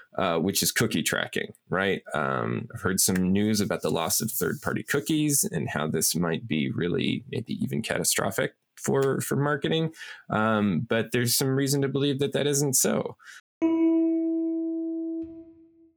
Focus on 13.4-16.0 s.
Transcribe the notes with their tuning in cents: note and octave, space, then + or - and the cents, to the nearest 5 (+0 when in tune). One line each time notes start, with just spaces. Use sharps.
E4 -10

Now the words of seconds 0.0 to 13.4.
uh, which is cookie tracking. Right. Um, I've heard some news about the loss of third party cookies and how this might be really maybe even catastrophic for for marketing. Um, but there's some reason to believe that that isn't so.